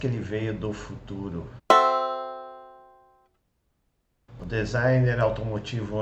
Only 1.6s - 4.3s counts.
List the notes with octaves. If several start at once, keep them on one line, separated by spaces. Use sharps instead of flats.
C4 F#4 A4 E5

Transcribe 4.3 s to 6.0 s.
O designer automotivo